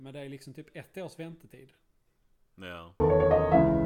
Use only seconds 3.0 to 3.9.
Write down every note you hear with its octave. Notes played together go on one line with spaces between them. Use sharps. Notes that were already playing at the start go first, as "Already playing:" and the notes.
Already playing: E2 D#3 A4
C#5
C#5
D#5
C#2 C#3 E3 E5